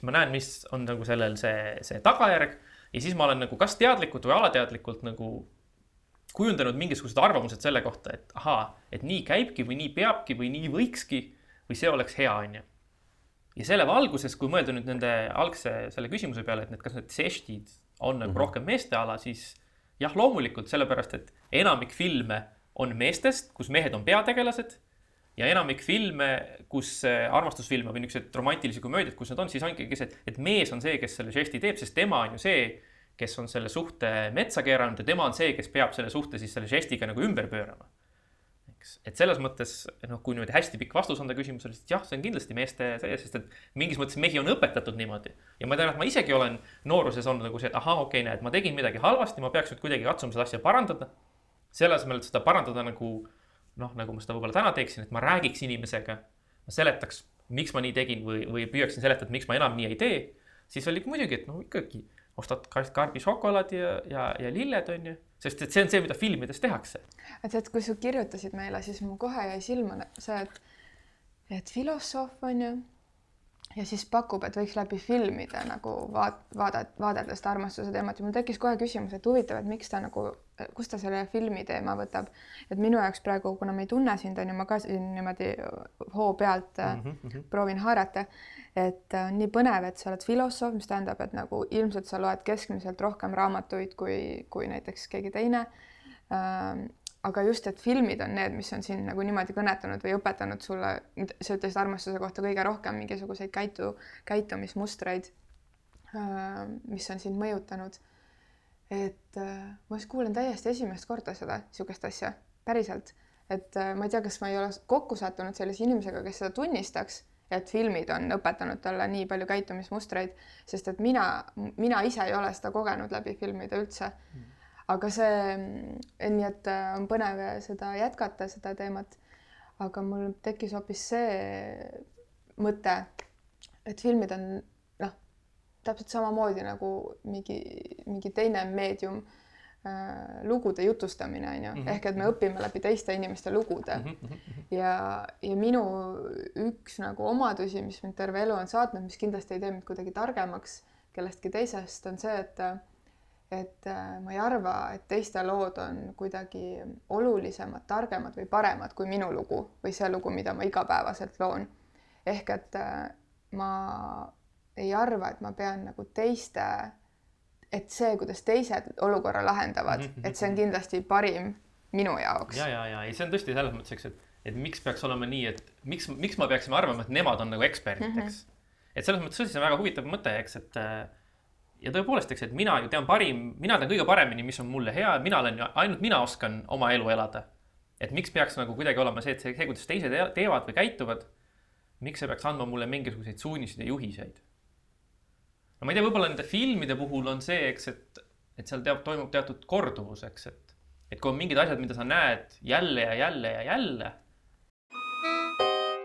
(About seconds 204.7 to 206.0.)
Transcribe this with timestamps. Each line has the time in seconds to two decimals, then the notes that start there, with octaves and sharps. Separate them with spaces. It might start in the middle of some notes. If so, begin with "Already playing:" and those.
204.93 D#6
205.24 E4
205.59 G4 C5 D#5 F#5